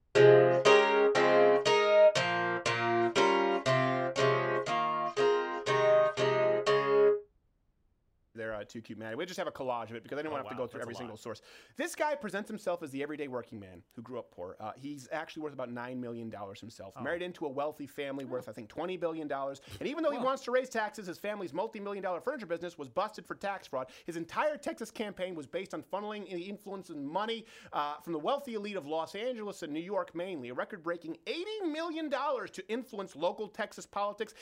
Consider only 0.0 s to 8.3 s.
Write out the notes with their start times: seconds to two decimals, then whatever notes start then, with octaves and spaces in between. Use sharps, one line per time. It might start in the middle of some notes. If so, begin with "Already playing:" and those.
0.15 C3 F3 G#3
0.65 G#3 C#4 G4 A#4
1.15 C#3 F3 G#3 C4
1.66 G#3 D#4 A#4
2.15 A#2 F3 A#3
2.66 A#2 F3 A#3
3.16 G3 C#4 F4 A#4
3.66 C3 F3 C4 F4
4.16 C3 F3 G#3 C#4
4.66 D#3 A#3 F4
5.17 G#3 C4 F4 A#4
5.66 C3 D#3 G#3 D#4
6.17 C3 F3 G#3 D#4
6.66 C#3 G#3 C#4